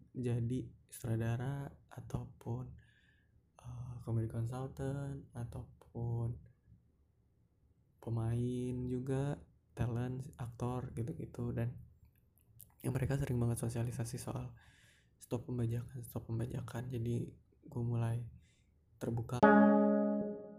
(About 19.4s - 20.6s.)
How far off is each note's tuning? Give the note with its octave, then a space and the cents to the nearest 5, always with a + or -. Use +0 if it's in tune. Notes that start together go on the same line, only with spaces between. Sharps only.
G#3 +0 C#4 +20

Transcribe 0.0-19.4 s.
jadi sutradara ataupun uh, consultant ataupun pemain juga talent aktor gitu-gitu dan yang mereka sering banget sosialisasi soal stop pembajakan stop pembajakan. Jadi gue mulai terbuka